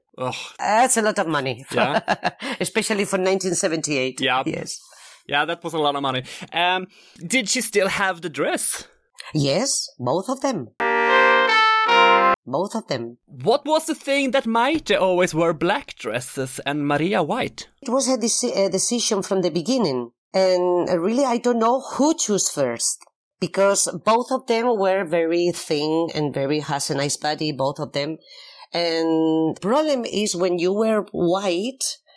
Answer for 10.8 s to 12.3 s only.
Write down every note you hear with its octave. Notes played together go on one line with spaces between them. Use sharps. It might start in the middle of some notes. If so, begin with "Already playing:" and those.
Already playing: A#3 D4 G4
C5
A4
G3 C4 F4 A#4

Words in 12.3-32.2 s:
Both of them. What was the thing that Maite always wore black dresses and Maria white? It was a, deci- a decision from the beginning. And uh, really, I don't know who chose first because both of them were very thin and very has a nice body, both of them. And problem is when you wear white,